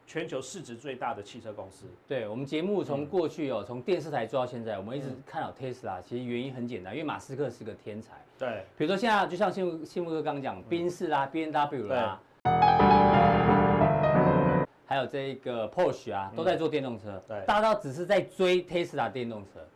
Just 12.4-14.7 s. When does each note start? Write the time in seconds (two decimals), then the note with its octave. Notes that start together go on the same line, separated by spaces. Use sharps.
12.45 E1 F#5
12.62 G#5
12.68 G5
12.79 D2 D3 G3
12.90 G#5
13.13 E1 F5
13.47 D2 D3 G3
13.81 G1 E5
14.03 D#5
14.15 F2 D3 F#3 B3
14.26 C5
14.49 B4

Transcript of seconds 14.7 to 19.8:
还有这个 Porsche 啊，都在做电动车。对，大家只是在追 Tesla 电动车。